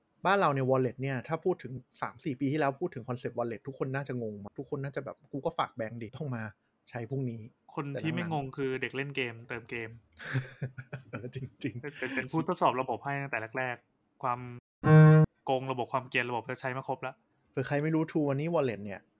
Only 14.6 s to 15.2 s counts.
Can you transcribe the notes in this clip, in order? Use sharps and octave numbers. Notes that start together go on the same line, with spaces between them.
D#3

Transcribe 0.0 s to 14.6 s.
บ้านเราใน wallet เนี่ย ถ้าพูดถึง 3-4 ปีที่แล้วพูดถึงคอนเซปต์ wallet ทุกคนน่าจะงงมากทุกคนน่าจะแบบกูก็ฝากแบงค์ดิต้องมา ใช้พรุ่งนี้คนที่ไม่งงคือเด็กเล่นเกมเติมเกมเออจริงเป็นเป็นเป็นผู้ทดสอบระบบให้ตั้งแต่แรกๆ ความ